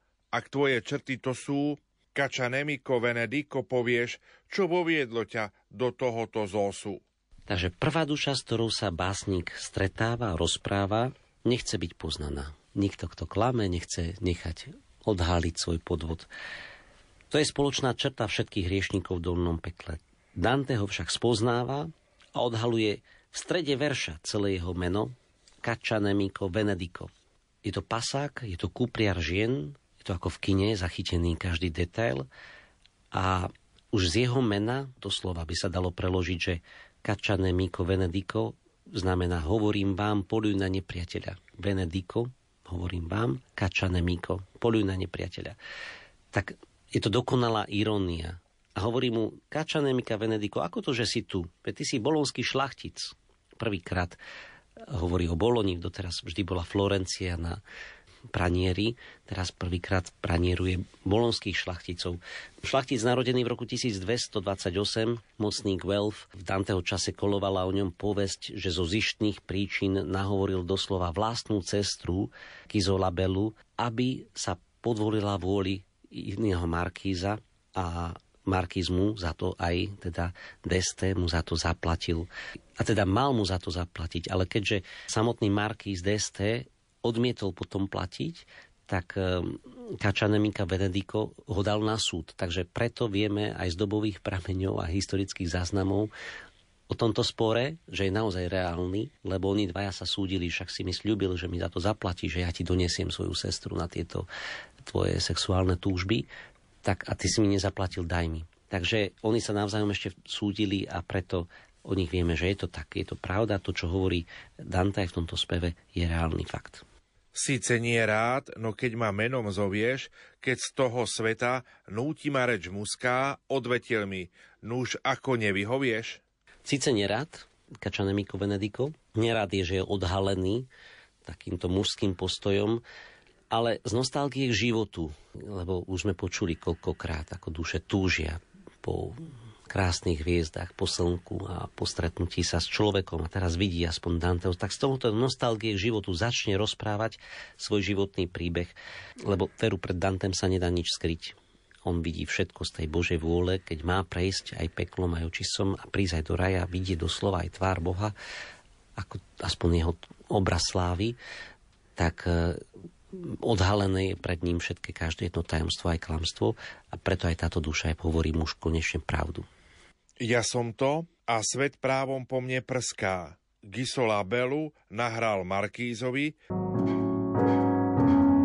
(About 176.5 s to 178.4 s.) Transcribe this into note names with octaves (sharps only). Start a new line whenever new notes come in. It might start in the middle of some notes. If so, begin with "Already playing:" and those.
Already playing: G#1 G#2 F#3
A2 F#3 C#4
G#2 F#3 C#4 G#4 B4
F#1 E2 C#3 G#3 C#4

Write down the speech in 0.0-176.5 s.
ak tvoje črty to sú, Kača Nemiko Venediko povieš, čo voviedlo ťa do tohoto zosu. Takže prvá duša, s ktorou sa básnik stretáva rozpráva, nechce byť poznaná. Nikto, kto klame, nechce nechať odháliť svoj podvod. To je spoločná črta všetkých hriešnikov v dolnom pekle. Dante ho však spoznáva a odhaluje v strede verša celé jeho meno Kačanemiko Venediko. Je to pasák, je to kúpriar žien, to ako v kine, zachytený každý detail. A už z jeho mena, doslova by sa dalo preložiť, že Kačane Miko Venediko znamená hovorím vám, poluj na nepriateľa. Venediko, hovorím vám, Kačane Miko, poluj na nepriateľa. Tak je to dokonalá irónia. A hovorí mu, Kačane Mika Venediko, ako to, že si tu? Veď ty si bolonský šlachtic. Prvýkrát hovorí o Boloni, doteraz vždy bola Florencia na pranieri, teraz prvýkrát pranieruje bolonských šlachticov. Šlachtic narodený v roku 1228, mocný Guelph, v Danteho čase kolovala o ňom povesť, že zo zištných príčin nahovoril doslova vlastnú cestru Kizolabelu, aby sa podvolila vôli iného markíza a markizmu za to aj teda Deste mu za to zaplatil. A teda mal mu za to zaplatiť, ale keďže samotný markíz Deste odmietol potom platiť, tak eh, Kačanemika Benediko ho dal na súd. Takže preto vieme aj z dobových prameňov a historických záznamov o tomto spore, že je naozaj reálny, lebo oni dvaja sa súdili, však si mi slúbil, že mi za to zaplatí, že ja ti donesiem svoju sestru na tieto tvoje sexuálne túžby, tak a ty si mi nezaplatil, daj mi. Takže oni sa navzájom ešte súdili a preto o nich vieme, že je to tak, je to pravda, to, čo hovorí Dante v tomto speve, je reálny fakt. Sice nie rád, no keď ma menom zovieš, keď z toho sveta núti ma reč muská, odvetil mi, nuž ako nevyhovieš? Sice nerád, Kačanemiko Venediko, nerád je, že je odhalený takýmto mužským postojom, ale z nostalgie k životu, lebo už sme počuli koľkokrát, ako duše túžia po krásnych hviezdach, po slnku a po stretnutí sa s človekom a teraz vidí aspoň Danteho, tak z tohoto nostalgie životu začne rozprávať svoj životný príbeh, lebo veru pred Dantem sa nedá nič skryť. On vidí všetko z tej Božej vôle, keď má prejsť aj peklom, aj očisom a prísť aj do raja, vidie doslova aj tvár Boha, ako aspoň jeho obraz slávy, tak e, odhalené je pred ním všetké každé jedno tajomstvo aj klamstvo a preto aj táto duša aj hovorí muž konečne pravdu. Ja som to a svet právom po mne prská. Gisola Belu nahral Markízovi,